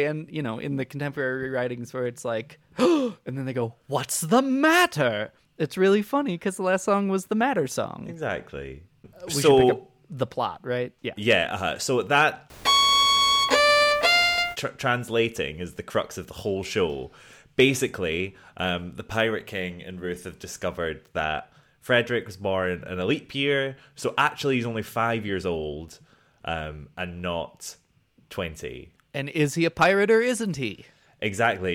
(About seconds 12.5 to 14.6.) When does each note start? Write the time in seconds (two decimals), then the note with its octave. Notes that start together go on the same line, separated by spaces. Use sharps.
12.65 C#6
13.50 D5
14.02 F5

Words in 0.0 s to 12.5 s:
end, you know, in the contemporary writings where it's like, and then they go, "What's the matter?" It's really funny because the last song was the matter song. Exactly. We so should pick up the plot, right? Yeah. Yeah, uh, so that